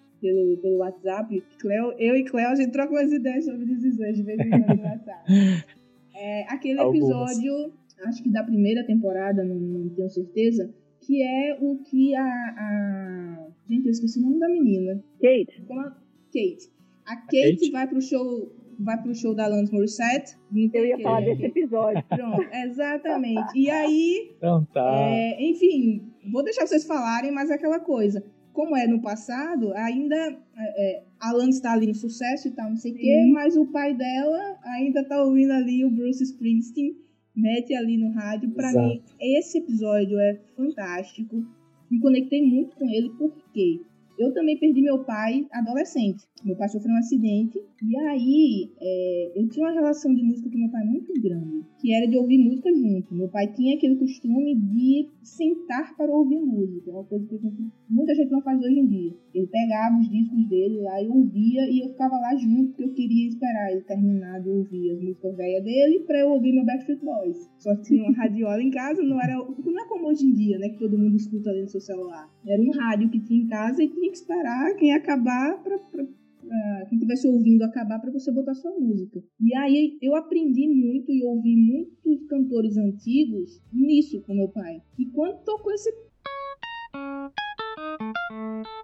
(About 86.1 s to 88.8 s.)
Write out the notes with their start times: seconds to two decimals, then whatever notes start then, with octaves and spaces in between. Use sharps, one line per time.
86.26 C#5
86.63 A#5
86.94 C#4
87.38 G#5
87.59 A4
87.77 D#4
88.00 A3
88.15 F5
88.30 A3
88.65 A4